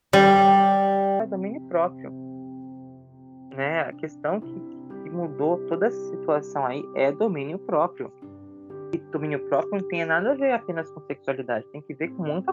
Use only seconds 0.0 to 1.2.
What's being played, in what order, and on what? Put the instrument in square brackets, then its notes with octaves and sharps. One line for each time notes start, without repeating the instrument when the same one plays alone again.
[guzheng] G3